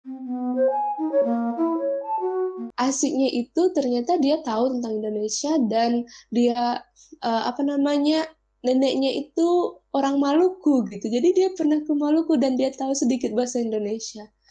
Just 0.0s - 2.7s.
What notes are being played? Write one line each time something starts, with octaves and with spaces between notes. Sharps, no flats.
C4
B3
C5
G#5
D#4
C#5
A#3
E4
C#5
A5
F#4
A#3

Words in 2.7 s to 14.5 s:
asiknya itu ternyata dia tahu tentang Indonesia dan dia uh, apa namanya neneknya itu orang Maluku gitu. Jadi dia pernah ke Maluku dan dia tahu sedikit bahasa Indonesia.